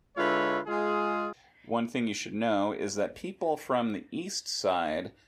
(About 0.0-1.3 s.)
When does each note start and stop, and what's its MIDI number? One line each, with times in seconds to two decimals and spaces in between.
0.17 0.59 50
0.17 0.59 56
0.17 0.59 64
0.17 0.59 65
0.17 0.59 71
0.17 0.59 73
0.67 1.28 56
0.67 1.28 65
0.67 1.28 68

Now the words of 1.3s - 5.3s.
one thing you should know is that people from the east side